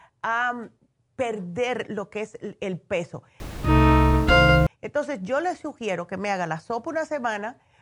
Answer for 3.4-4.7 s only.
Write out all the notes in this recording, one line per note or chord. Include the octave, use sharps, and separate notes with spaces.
C2 A3 D#4
C2 D#3 C5 F5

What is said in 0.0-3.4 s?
a mm, perder lo que es el peso.